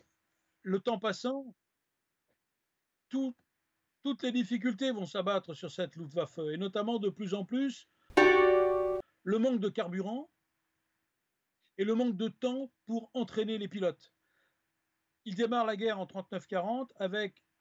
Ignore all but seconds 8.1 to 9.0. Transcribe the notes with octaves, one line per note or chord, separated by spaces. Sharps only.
F#4 G4 D5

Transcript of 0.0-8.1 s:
le temps passant, toutes les difficultés vont s'abattre sur cette Luftwaffe, et notamment de plus en plus